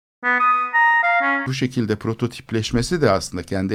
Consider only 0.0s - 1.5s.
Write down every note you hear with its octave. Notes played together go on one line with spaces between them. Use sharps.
B3
D#6
A#5
F5
C#4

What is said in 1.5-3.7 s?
bu şekilde prototipleşmesi de aslında kendi